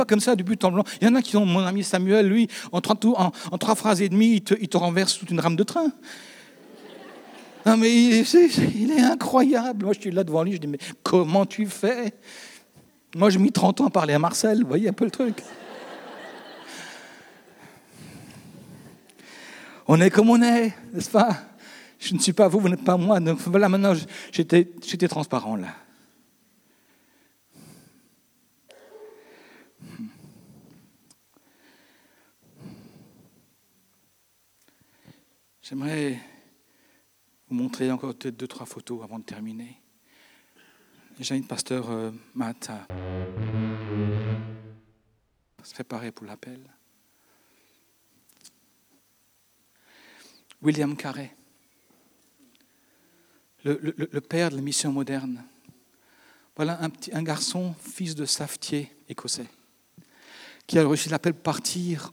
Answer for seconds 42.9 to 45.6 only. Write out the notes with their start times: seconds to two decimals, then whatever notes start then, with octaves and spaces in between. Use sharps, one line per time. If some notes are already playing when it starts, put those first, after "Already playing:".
Already playing: F#2
43.37 A2
43.53 A2
43.85 G#2
44.12 G#2
44.16 A2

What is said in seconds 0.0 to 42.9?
comme ça du but en blanc. Il y en a qui ont, mon ami Samuel, lui, en trois, en, trois phrases et demie, il te, renverse toute une rame de train. Non, mais il, il est incroyable. Moi, je suis là devant lui, je dis, mais comment tu fais? Moi, j'ai mis 30 ans à parler à Marcel. Vous voyez un peu le truc. On est comme on est, n'est-ce pas? Je ne suis pas vous, vous n'êtes pas moi. Donc voilà, maintenant, j'étais, transparent là. J'aimerais vous montrer encore peut-être deux, trois photos avant de terminer. J'invite pasteur euh, Matt à